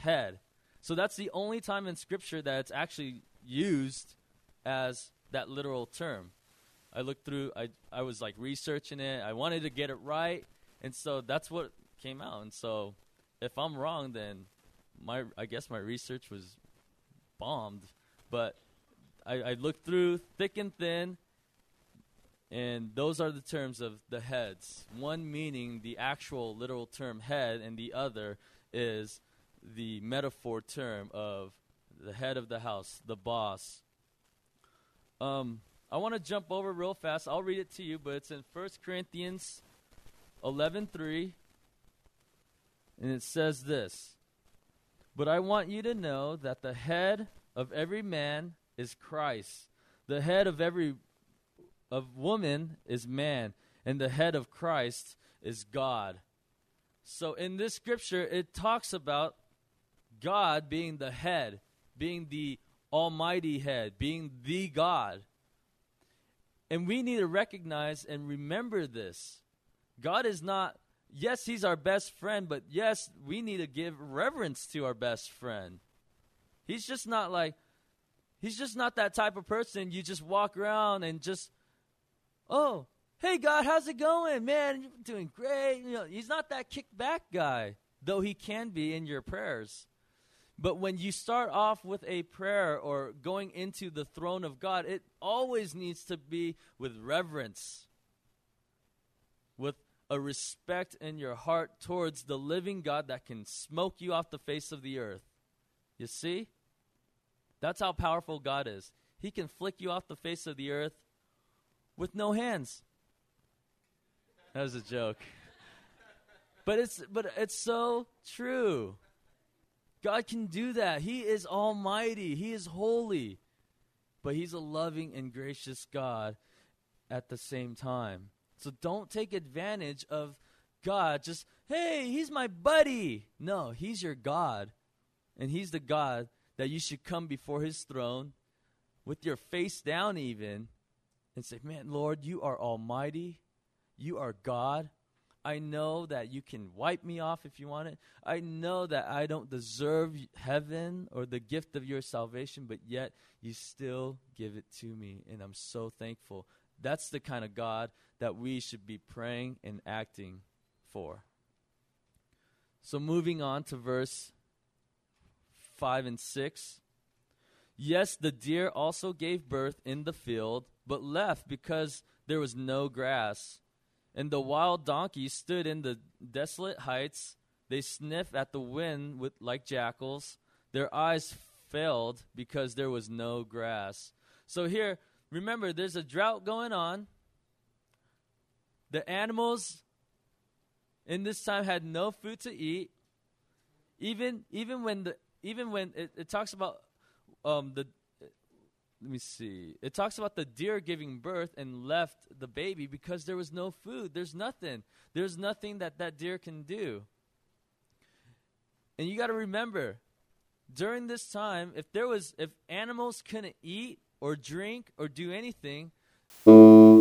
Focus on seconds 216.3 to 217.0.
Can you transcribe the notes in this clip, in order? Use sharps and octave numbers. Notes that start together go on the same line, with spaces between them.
A2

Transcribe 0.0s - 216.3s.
head. So that's the only time in Scripture that it's actually used as that literal term. I looked through, I, I was like researching it. I wanted to get it right. And so that's what came out. And so if I'm wrong, then my I guess my research was bombed. But I, I looked through thick and thin, and those are the terms of the heads. One meaning the actual literal term head, and the other is the metaphor term of the head of the house, the boss. Um, I want to jump over real fast. I'll read it to you, but it's in 1 Corinthians 11:3 and it says this But I want you to know that the head of every man is Christ, the head of every of woman is man, and the head of Christ is God. So in this scripture, it talks about God being the head, being the almighty head, being the God. And we need to recognize and remember this. God is not, yes, He's our best friend, but yes, we need to give reverence to our best friend. He's just not like, He's just not that type of person you just walk around and just, oh, hey God, how's it going? Man, you're doing great. You know, he's not that kickback guy, though he can be in your prayers. But when you start off with a prayer or going into the throne of God, it always needs to be with reverence, with a respect in your heart towards the living God that can smoke you off the face of the earth. You see? That's how powerful God is. He can flick you off the face of the earth with no hands. That was a joke. But it's but it's so true. God can do that. He is almighty. He is holy. But he's a loving and gracious God at the same time. So don't take advantage of God just, "Hey, he's my buddy." No, he's your God. And he's the God that you should come before his throne with your face down, even, and say, Man, Lord, you are almighty. You are God. I know that you can wipe me off if you want it. I know that I don't deserve heaven or the gift of your salvation, but yet you still give it to me, and I'm so thankful. That's the kind of God that we should be praying and acting for. So, moving on to verse 5 and 6. Yes, the deer also gave birth in the field, but left because there was no grass. And the wild donkeys stood in the desolate heights. They sniffed at the wind with, like jackals. Their eyes failed because there was no grass. So here, remember, there's a drought going on. The animals in this time had no food to eat. Even even when the even when it, it talks about um, the let me see. It talks about the deer giving birth and left the baby because there was no food. There's nothing. There's nothing that that deer can do. And you got to remember, during this time, if there was if animals couldn't eat or drink or do anything,